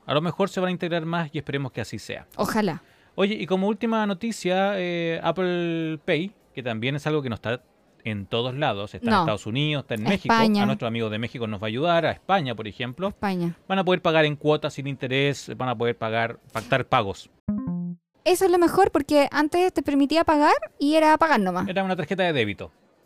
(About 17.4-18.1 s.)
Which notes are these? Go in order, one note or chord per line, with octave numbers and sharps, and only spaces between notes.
G#3
C4
F3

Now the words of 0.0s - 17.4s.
A lo mejor se van a integrar más y esperemos que así sea. Ojalá. Oye, y como última noticia, eh, Apple Pay, que también es algo que no está en todos lados, está en. Estados Unidos, está en México, España. a nuestros amigos de México nos va a ayudar, a España, por ejemplo, España. van a poder pagar en cuotas sin interés, van a poder pagar, pactar pagos.